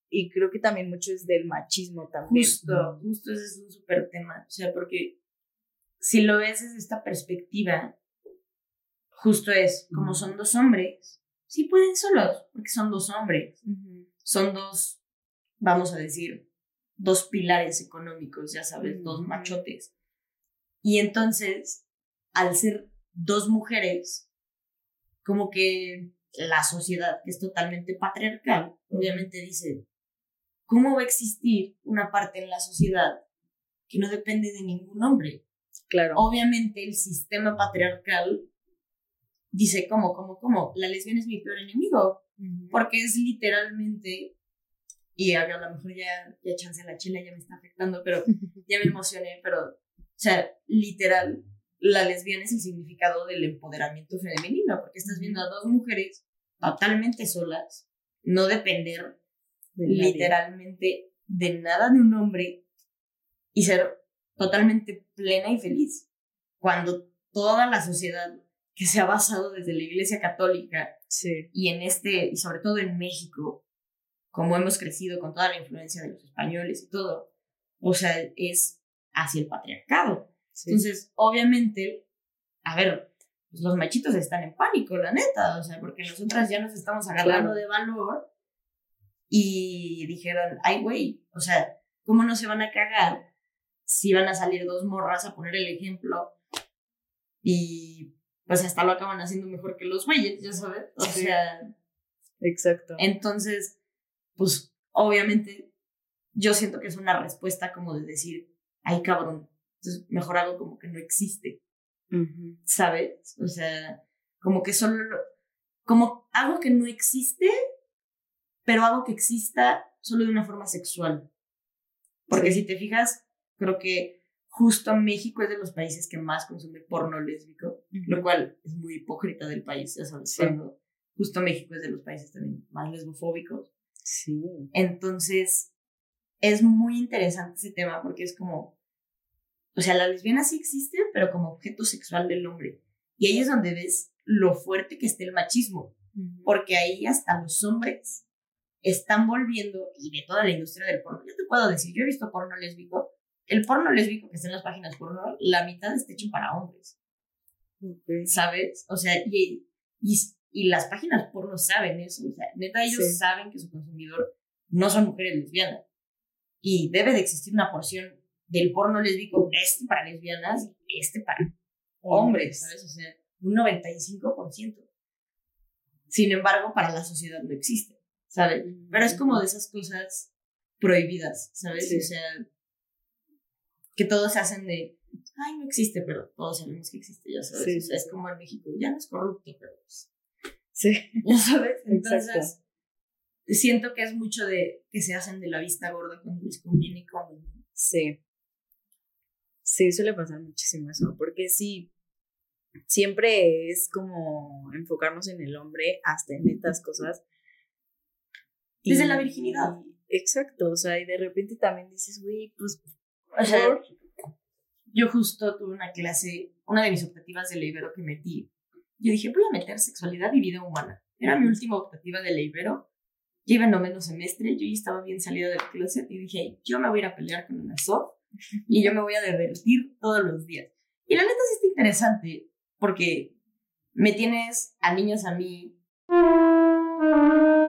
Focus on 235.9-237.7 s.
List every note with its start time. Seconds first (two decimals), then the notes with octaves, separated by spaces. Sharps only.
236.11 F4
236.21 E4
237.00 D#4
237.13 D4
237.28 D#4